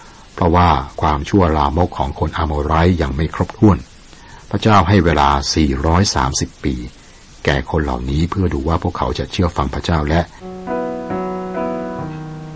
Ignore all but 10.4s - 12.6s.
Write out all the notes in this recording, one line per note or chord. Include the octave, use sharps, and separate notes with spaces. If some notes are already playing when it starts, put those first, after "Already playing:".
Already playing: F#3
B3 E4 B4
F#3
B3 E4 B4
D#3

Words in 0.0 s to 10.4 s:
เพราะว่าความชั่วลามกของคนอาโมไรยังไม่ครบถ้วนพระเจ้าให้เวลา 430 ปี แก่คนเหล่านี้เพื่อดูว่าพวกเขาจะเชื่อฟังพระเจ้าและ